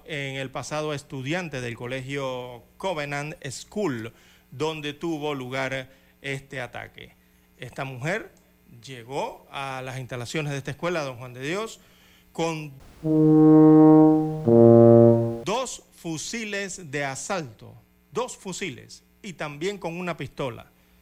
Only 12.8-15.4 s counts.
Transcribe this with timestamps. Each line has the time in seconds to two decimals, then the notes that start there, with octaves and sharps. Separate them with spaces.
13.05 D#3
14.46 A#2